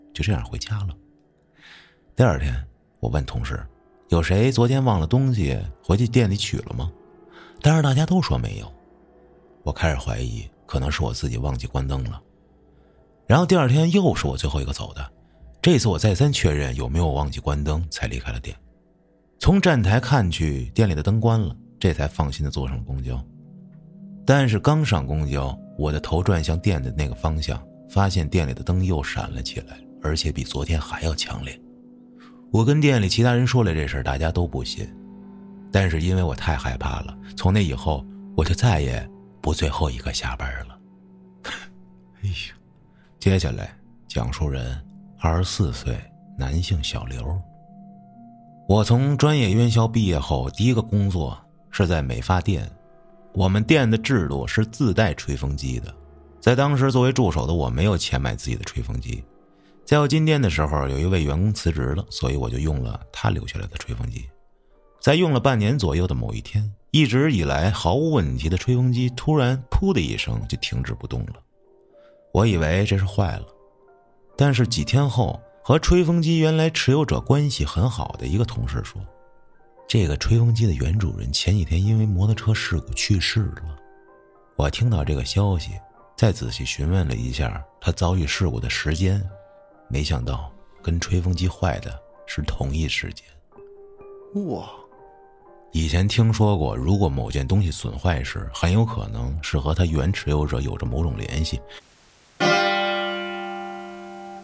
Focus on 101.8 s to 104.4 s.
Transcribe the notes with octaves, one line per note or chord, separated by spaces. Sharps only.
G3 F4